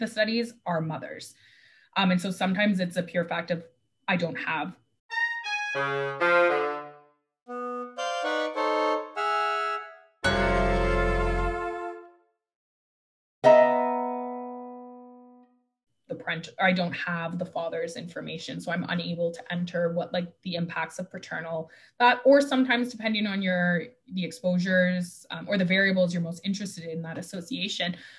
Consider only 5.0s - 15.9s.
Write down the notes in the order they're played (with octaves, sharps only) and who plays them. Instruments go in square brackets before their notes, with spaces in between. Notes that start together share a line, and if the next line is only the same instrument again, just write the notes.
[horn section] A#5
G#5
C#3
F3
D3
[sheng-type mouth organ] B3
C5 D5 F5 G6
D#4 B4 D5 F#5 B5 C#6
D#4 A4 C5 C#5
G#4 E5 F#5 G#5 E6 F6
[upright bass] F1 G3 [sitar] F#2 C3 [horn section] F4 A4 [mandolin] C#5 F#6
[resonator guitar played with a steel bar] B3 D#5 E5 A#5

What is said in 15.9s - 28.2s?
the parent or I don't have the father's information. So I'm unable to enter what like the impacts of paternal that, or sometimes depending on your the exposures um, or the variables you're most interested in that association,